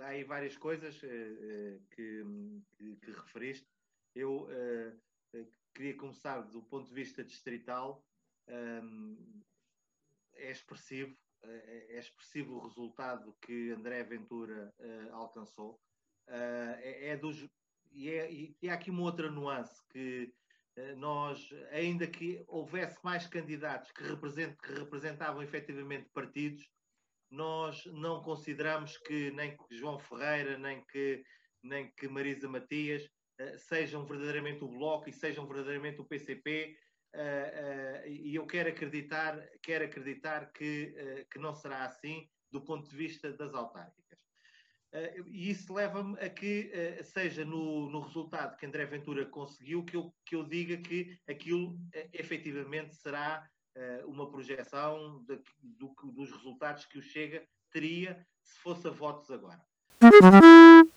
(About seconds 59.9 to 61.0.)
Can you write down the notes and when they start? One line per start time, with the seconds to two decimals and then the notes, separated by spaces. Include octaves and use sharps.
60.02 A#3
60.12 G#4
60.22 F#3
60.32 G3
60.42 E4